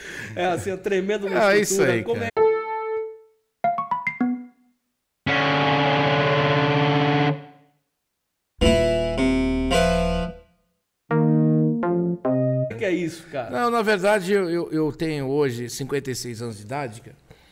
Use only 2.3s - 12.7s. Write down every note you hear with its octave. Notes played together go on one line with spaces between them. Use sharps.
A4
F5
C#6
B5
C7
B3
D3 C#4
D#1 E3 E4 F4
C3
F3 E4 B4
D#3 A#3
A1 F3
C3 D#5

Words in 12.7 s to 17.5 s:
é que é isso, cara? Não, na verdade, eu, eu tenho hoje 56 anos de idade, cara.